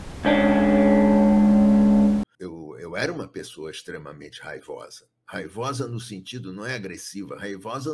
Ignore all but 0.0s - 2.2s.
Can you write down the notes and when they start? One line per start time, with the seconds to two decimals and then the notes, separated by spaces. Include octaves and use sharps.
0.25 C#2 C#4 D4